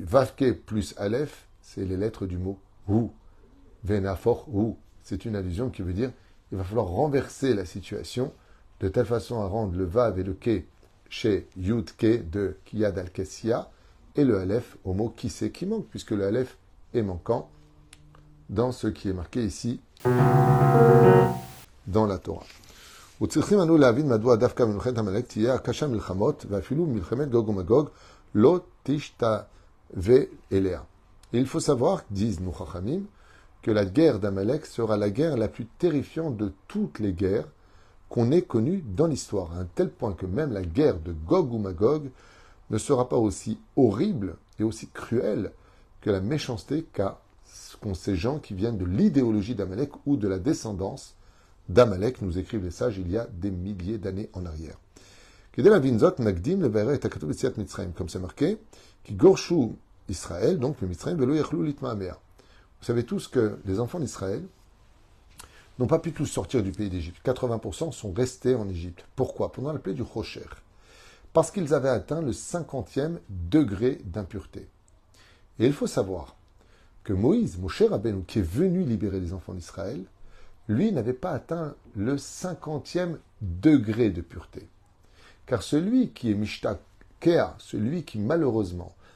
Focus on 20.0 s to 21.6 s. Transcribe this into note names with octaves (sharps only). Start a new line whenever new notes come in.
B2
C#2
C#2
C#2
C#2
A#3
B2
F#3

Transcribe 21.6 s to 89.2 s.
dans la Torah. il faut savoir, disent nous Chachamim, que la guerre d'Amalek sera la guerre la plus terrifiante de toutes les guerres qu'on ait connues dans l'histoire, à un tel point que même la guerre de Gog ou Magog ne sera pas aussi horrible et aussi cruelle que la méchanceté qu'ont ces gens qui viennent de l'idéologie d'Amalek ou de la descendance d'Amalek, nous écrivent les sages il y a des milliers d'années en arrière. Vous savez tous que les enfants d'Israël n'ont pas pu tous sortir du pays d'Égypte. 80% sont restés en Égypte. Pourquoi? Pendant la plaie du Rocher. Parce qu'ils avaient atteint le 50e degré d'impureté. Et il faut savoir que Moïse, Moshe Rabbeinu, qui est venu libérer les enfants d'Israël, lui n'avait pas atteint le 50e degré de pureté. Car celui qui est Mishtakea, celui qui malheureusement